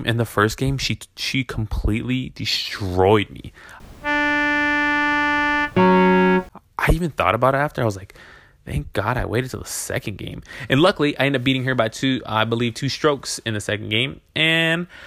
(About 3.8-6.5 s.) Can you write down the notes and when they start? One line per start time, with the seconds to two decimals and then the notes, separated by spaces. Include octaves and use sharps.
4.03 D4
5.76 F#3 C#4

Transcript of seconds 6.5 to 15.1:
I even thought about it after. I was like, Thank God I waited till the second game. And luckily, I ended up beating her by two, I believe, two strokes in the second game. And,